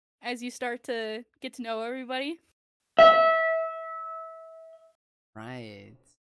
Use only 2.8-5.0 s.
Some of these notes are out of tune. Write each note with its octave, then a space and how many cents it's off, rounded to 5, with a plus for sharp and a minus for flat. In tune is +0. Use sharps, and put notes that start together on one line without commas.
E5 -20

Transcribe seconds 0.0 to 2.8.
as you start to get to know everybody.